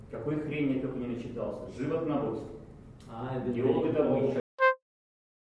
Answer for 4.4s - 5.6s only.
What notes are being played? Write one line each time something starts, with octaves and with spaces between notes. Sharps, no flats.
C5